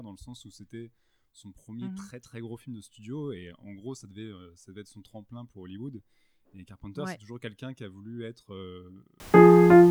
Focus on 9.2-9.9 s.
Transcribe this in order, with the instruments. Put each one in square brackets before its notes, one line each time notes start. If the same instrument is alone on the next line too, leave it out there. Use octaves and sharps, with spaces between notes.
[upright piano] F3 G#4
F4